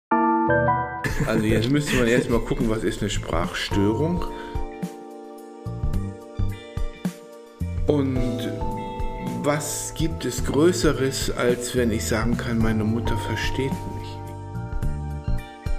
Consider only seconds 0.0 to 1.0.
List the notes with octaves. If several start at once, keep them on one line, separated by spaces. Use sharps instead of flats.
A#3 E4 A5 D6 F6
D#2 B2 B4 D5 G6
F#5 B5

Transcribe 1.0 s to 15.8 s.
also jetzt müsste man erstmal gucken, was ist eine Sprachstörung. Und was gibt es Größeres, als wenn ich sagen kann, meine Mutter versteht mich?